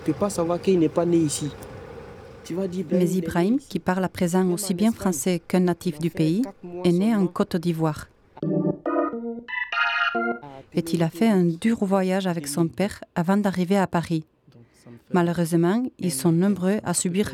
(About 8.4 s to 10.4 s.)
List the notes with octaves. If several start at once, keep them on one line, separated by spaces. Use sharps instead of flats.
D#3 E3 F#3 G3 D4
D4 E4 F4 B4 D#5
A#3
A5 B5
F5 G#5 A#5 D#6 F6 F#6
A#3 F4 F5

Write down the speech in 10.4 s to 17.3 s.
Et il a fait un dur voyage avec son père avant d'arriver à Paris. Malheureusement, ils sont nombreux à subir